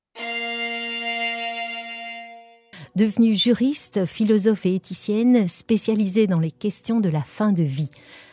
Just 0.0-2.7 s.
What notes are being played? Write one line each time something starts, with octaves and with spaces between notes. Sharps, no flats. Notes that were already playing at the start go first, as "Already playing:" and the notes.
A#3 F5